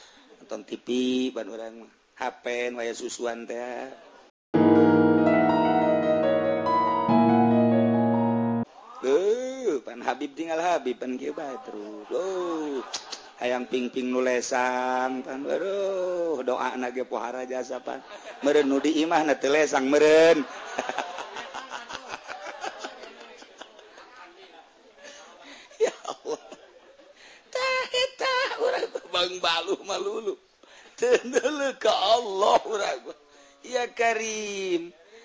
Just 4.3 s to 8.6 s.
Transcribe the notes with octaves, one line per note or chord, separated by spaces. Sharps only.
G#2 E3 A#3 D#4 G#4
A#4
D#5
E5
F#5
A#5
F#5
D#5
D#5
C#5
C#5
B5
A#5
A#2 A#3 E4 G#5
F#5
D#5
C#5
G#5
A#5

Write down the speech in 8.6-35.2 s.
Uh, pan Habib tinggal Habib pan kieu bae terus. Oh. Hayang pingping nulesang pan aduh doa na ge pohara jasa pan. Meureun nu di imah na teu lesang meureun. ya Allah. Tah eta urang bang balu malulu. Teu ka Allah urang. Ya Karim.